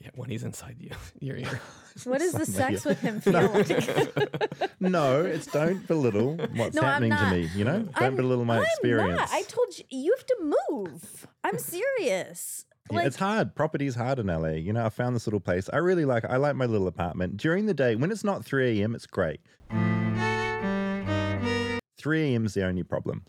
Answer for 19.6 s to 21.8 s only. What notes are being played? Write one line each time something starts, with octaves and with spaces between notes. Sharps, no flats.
A2 F3
F#4 A4
G3
G2 D#4
B3 A#4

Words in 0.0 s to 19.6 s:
Yeah, when he's inside you, your ear. What does the sex yeah. with him feel like? no, it's don't belittle what's No, I'm happening to me. You know, don't I'm- belittle my I'm experience. not. I told you you have to move. I'm serious. Yeah, it's hard. Property's hard in LA. You know, I found this little place. I really like. I like my little apartment. During the day, when it's not 3 a.m., it's great.